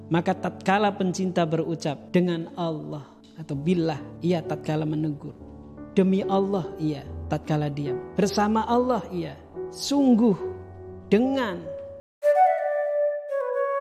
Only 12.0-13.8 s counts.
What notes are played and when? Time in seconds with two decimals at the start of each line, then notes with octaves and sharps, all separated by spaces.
12.23 D5
12.35 F#5
12.47 E5
12.58 D5
13.29 C#5
13.41 B4
13.54 C#5